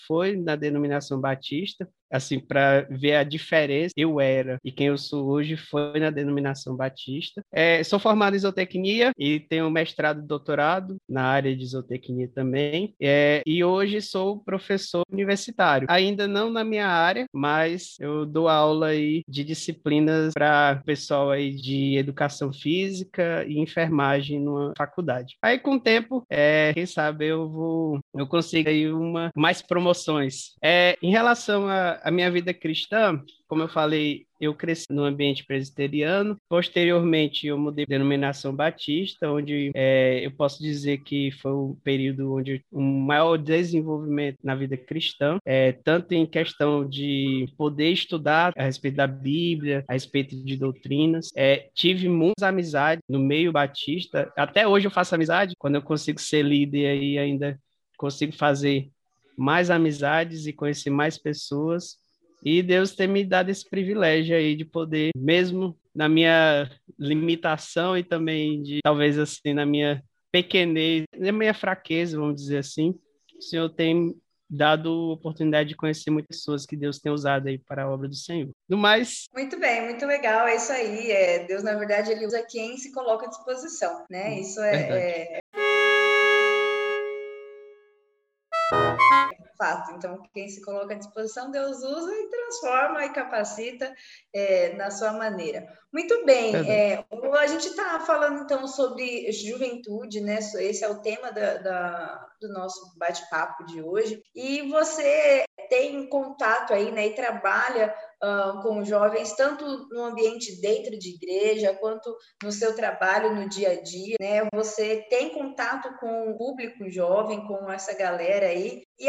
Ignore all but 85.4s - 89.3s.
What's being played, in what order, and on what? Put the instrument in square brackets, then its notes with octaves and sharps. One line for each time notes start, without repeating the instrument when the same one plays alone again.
[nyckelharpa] G#4 C#5
[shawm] E5
[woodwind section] E2 A#2 C#3 [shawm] D#5
[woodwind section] C6 [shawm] C#6
[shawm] C#4